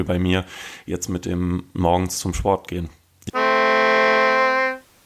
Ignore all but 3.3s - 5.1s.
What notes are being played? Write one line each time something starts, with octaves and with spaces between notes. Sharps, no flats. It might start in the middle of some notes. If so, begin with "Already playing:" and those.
A3 C4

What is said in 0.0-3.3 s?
bei mir jetzt mit dem morgens zum Sport gehen